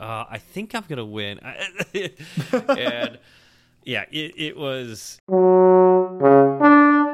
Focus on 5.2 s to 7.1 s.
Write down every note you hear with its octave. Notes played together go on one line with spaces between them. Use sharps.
F#3
C#3
D4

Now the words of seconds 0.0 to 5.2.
Uh, I think I'm gonna win. and yeah, it, it was.